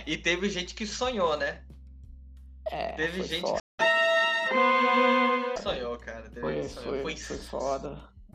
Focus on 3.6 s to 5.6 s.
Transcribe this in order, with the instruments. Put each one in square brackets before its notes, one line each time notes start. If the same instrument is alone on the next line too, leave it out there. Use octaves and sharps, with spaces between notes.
[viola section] E5 A#5
[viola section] B3 C5 [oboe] C6